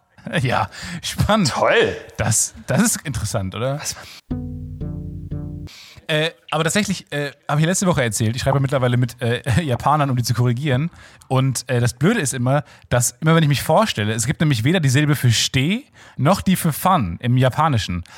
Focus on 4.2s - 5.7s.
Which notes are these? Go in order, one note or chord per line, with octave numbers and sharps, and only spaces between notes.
G1 F2 D3 B3
G1 F2 D3
G1 F2 D3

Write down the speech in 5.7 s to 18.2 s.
Äh, aber tatsächlich äh, habe ich letzte Woche erzählt, ich schreibe mittlerweile mit äh, Japanern, um die zu korrigieren. Und äh, das Blöde ist immer, dass immer wenn ich mich vorstelle, es gibt nämlich weder die Silbe für Steh noch die für Fun im Japanischen.